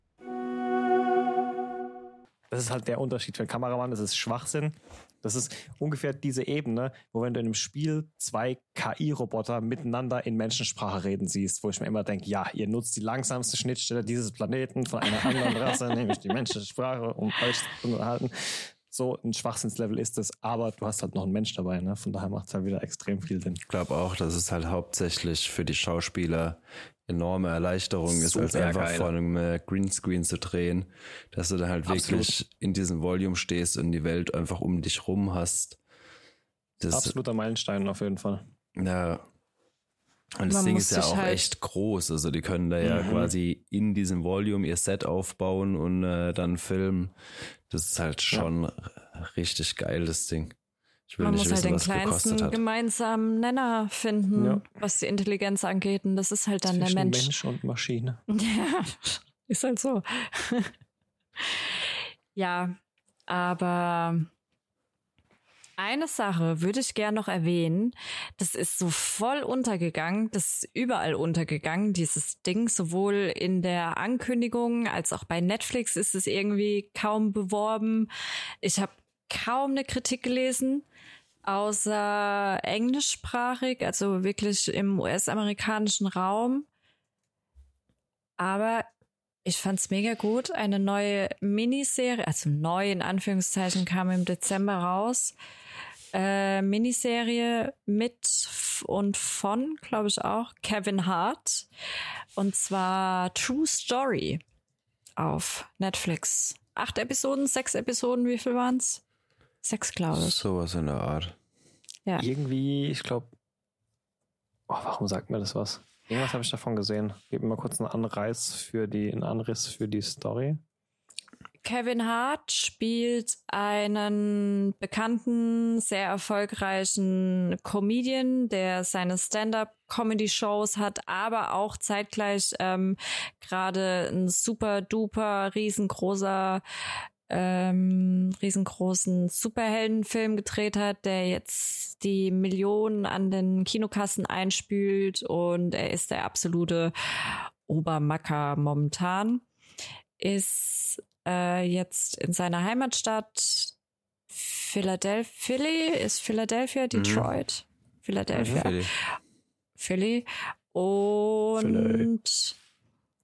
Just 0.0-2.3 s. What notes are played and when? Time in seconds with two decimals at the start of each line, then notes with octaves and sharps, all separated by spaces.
0.23 B3 F#4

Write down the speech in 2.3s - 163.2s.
Das ist halt der Unterschied für einen Kameramann. Das ist Schwachsinn. Das ist ungefähr diese Ebene, wo wenn du in einem Spiel zwei KI-Roboter miteinander in Menschensprache reden siehst, wo ich mir immer denke, ja, ihr nutzt die langsamste Schnittstelle dieses Planeten von einer anderen Rasse, nämlich die Menschensprache, um euch zu unterhalten. So ein Schwachsinnslevel ist es, aber du hast halt noch einen Mensch dabei, ne? Von daher macht es halt wieder extrem viel Sinn. Ich glaube auch, dass es halt hauptsächlich für die Schauspieler enorme Erleichterung ist, als einfach geil. vor einem äh, Greenscreen zu drehen, dass du dann halt Absolut. wirklich in diesem Volume stehst und die Welt einfach um dich rum hast. Das, Absoluter Meilenstein auf jeden Fall. Ja. Und das Man Ding ist ja auch halt- echt groß. Also die können da ja Mhm. quasi in diesem Volume ihr Set aufbauen und äh, dann filmen. Das ist halt schon richtig geil, das Ding. Ich will Man nicht muss halt wissen, den was es gekostet kleinsten hat. gemeinsamen Nenner finden, Ja. was die Intelligenz angeht. Und das ist halt dann der Zwischen Mensch. Mensch und Maschine. Ja, ist halt so. ja, aber eine Sache würde ich gern noch erwähnen. Das ist so voll untergegangen. Das ist überall untergegangen, dieses Ding. Sowohl in der Ankündigung als auch bei Netflix ist es irgendwie kaum beworben. Ich habe kaum eine Kritik gelesen, außer englischsprachig, also wirklich im US-amerikanischen Raum. Aber ich fand's mega gut. Eine neue Miniserie, also neu in Anführungszeichen, kam im Dezember raus. Äh, Miniserie mit und von, glaube ich auch, Kevin Hart. Und zwar True Story auf Netflix. Acht Episoden, sechs Episoden, wie viel waren's? Sechs, glaube ich. Sowas in der Art. Ja. Irgendwie, ich glaube, oh, warum sagt mir das was? Irgendwas habe ich davon gesehen. Gib mir mal kurz einen Anreiz für die, einen Anriss für die Story. Kevin Hart spielt einen bekannten, sehr erfolgreichen Comedian, der seine Stand-up-Comedy-Shows hat, aber auch zeitgleich ähm, gerade ein super duper riesengroßer ähm, riesengroßen Superheldenfilm gedreht hat, der jetzt die Millionen an den Kinokassen einspült und er ist der absolute Obermacker momentan. Ist äh, jetzt in seiner Heimatstadt Philadelphia, Philly, ist Philadelphia, Detroit, Philadelphia, Philly. Philly. Und Philly.